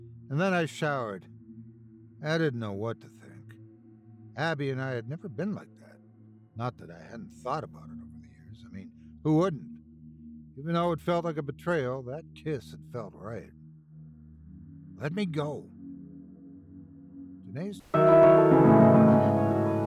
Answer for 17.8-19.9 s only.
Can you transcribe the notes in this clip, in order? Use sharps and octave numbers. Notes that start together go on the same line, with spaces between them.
D#3 F#3 E5
E4
D#3 F#3 C#5
A4
C#3 E3 E4
A2 C#3 E4
A2 D#5
A2 B4
G#2 C#4
C#4
C#5
F#4
B4